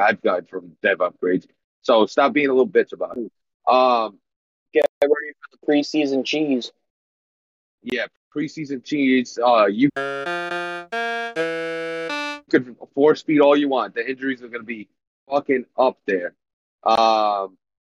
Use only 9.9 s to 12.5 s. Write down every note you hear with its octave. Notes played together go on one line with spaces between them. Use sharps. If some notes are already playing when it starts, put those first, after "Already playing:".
C#3
F3
F3
A#3
E3
D4